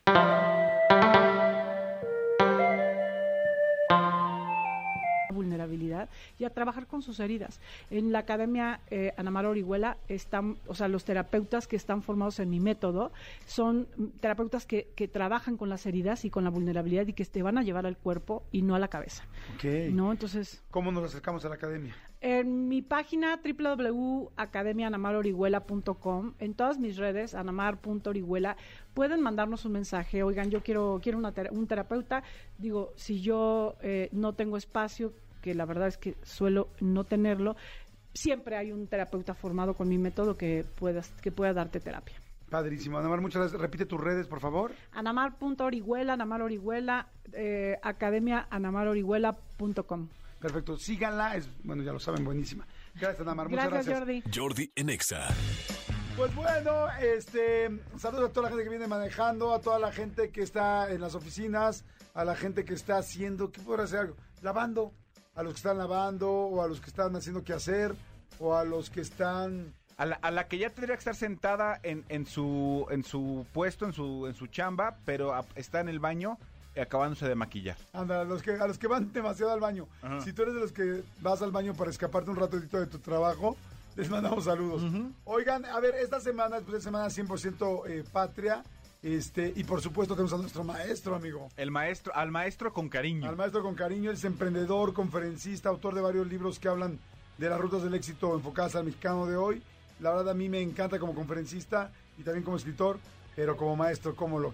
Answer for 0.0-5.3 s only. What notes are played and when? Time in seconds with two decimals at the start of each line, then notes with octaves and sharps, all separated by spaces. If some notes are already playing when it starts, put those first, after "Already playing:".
0.07 G3
0.15 F3 E5
0.23 D5
0.31 E5
0.90 G3
1.02 A3
1.14 G3
1.55 E5
1.65 D5
2.02 A#4
2.40 G3 C5
2.59 F5
2.71 E5
2.77 D5
2.96 D5
3.90 F3 C6
4.10 C6
4.27 A#5
4.46 A5
4.65 G5
4.84 G5
5.03 F5